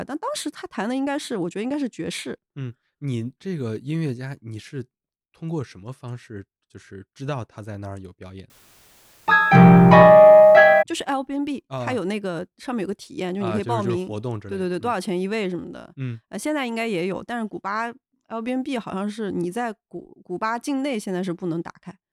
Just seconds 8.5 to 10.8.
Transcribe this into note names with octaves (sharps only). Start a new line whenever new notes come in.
A5 D#6 E6 G#6
A#1 C3 G3 G5
D5 D#5 G#5 B5 C#6
E5 G5 E6 G#6 B6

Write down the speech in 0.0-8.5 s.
但当时他弹的应该是，我觉得应该是爵士，嗯，你这个音乐家，你是通过什么方式，就是知道他在那儿有表演？